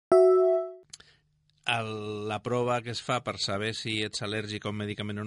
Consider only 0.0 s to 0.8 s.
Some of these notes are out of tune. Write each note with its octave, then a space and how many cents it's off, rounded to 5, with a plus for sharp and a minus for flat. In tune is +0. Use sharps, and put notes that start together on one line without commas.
F#4 +0 E5 +0